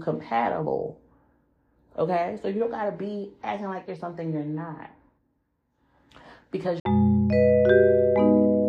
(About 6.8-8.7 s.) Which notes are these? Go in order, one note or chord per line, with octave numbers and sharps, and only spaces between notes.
F#2 B2 G#3
B4 D#5
F#4 G4
G#3 B3 D#4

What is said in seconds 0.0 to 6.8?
compatible. Okay? So you don't got to be acting like you're something you're not because